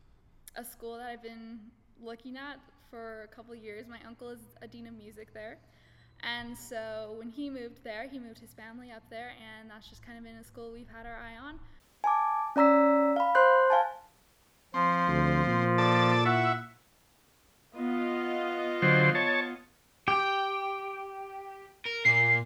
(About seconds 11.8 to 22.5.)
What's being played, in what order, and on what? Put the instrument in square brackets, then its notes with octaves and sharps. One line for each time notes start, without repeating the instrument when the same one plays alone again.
[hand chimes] G#5 A5 D6
C#4 D5 A#5 E6 B6
F5 B5
C5 C6 F#6 G6
F5 G#5 A5
[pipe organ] F3 [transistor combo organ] C4
[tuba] D2
A#2
[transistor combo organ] A4 D5 A5
[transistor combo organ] E4 [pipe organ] E5 F#5 C#6
[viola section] B3 F4 D#5
[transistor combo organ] D3 F#3 C5
C#5 A5
[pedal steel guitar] G4 [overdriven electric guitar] G5
[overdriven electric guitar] A#4
[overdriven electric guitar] A#2 [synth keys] C7